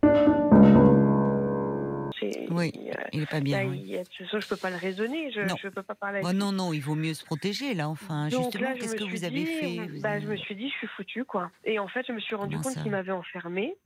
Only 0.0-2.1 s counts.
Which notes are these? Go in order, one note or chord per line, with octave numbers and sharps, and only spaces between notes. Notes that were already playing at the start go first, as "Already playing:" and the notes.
D4
D4
C#2
C#2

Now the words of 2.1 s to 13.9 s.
C'est, Oui, il, euh, Il est pas bien. là, oui. il- de toute façon, je peux pas le raisonner. Je, Non. je peux pas parler. Oh non, non, il vaut mieux se protéger là. Enfin, Donc justement, qu'est-ce que vous avez fait Vous bah, avez- Je me suis dit, je suis foutue, quoi. Et en fait, je me suis rendu Comment compte qu'il m'avait enfermée.